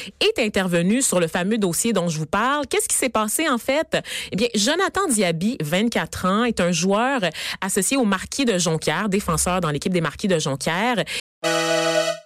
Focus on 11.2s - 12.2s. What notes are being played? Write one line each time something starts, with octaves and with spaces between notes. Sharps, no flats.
E3 D#5 E5 F#6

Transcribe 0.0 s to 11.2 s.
est intervenue sur le fameux dossier dont je vous parle. Qu'est-ce qui s'est passé en fait Eh bien, Jonathan Diaby, 24 ans, est un joueur associé au Marquis de Jonquière, défenseur dans l'équipe des Marquis de Jonquière.